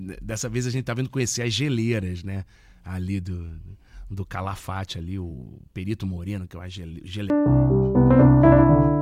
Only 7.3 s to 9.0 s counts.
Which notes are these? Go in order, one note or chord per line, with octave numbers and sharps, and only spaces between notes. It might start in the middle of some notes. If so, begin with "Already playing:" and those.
Already playing: D4
C2
G3
C2 B3
C4
C2 D4
C2 E4
D4
E4
D3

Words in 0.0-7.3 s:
Dessa vez a gente tá vindo conhecer as geleiras, né? Ali do, do Calafate, ali, o Perito Moreno, que é uma gelo